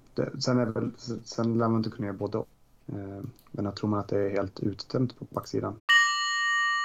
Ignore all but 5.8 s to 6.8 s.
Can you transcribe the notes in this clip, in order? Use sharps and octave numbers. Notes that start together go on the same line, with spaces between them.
D6 A#6 F#7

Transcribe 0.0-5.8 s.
Det, sen är väl, sen lär man inte kunna göra både och. Eh, men jag tror man att det är helt uttömt på backsidan.